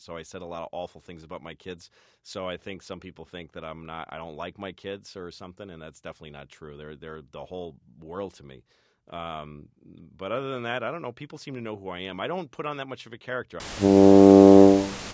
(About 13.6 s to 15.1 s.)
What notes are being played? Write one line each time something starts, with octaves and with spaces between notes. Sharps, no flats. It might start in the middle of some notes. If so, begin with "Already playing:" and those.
G2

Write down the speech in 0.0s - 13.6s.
So I said a lot of awful things about my kids. So I think some people think that I'm not I don't like my kids or something, and that's definitely not true. They're they're the whole world to me. Um, but other than that, I don't know. People seem to know who I am. I don't put on that much of a character.